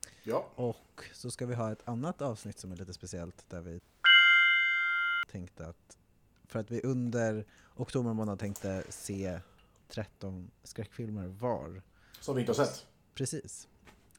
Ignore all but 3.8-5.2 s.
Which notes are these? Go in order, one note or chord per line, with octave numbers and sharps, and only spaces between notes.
F6 G6 C7 F#7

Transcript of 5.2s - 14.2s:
tänkte att för att vi under oktober månad tänkte se 13 skräckfilmer var. som vi inte har sett. Precis.